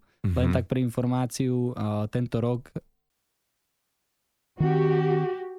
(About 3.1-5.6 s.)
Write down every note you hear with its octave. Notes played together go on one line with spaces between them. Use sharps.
D#3 C4 F#4 G4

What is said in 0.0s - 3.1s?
Uh-huh. Len tak pre informáciu, uh, tento rok